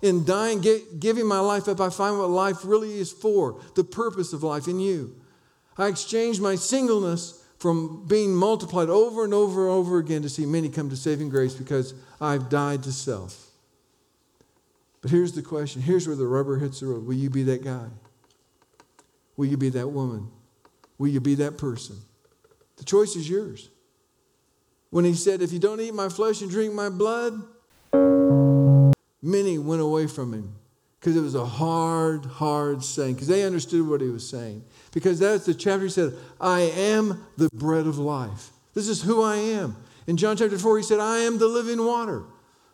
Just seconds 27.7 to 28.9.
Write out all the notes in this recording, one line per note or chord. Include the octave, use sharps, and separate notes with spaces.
C#4 A#4 C#5
C#3
C#3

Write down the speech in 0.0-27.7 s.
In dying, giving my life up, I find what life really is for the purpose of life in you. I exchange my singleness from being multiplied over and over and over again to see many come to saving grace because I've died to self. But here's the question here's where the rubber hits the road. Will you be that guy? Will you be that woman? Will you be that person? The choice is yours. When he said, If you don't eat my flesh and drink my blood,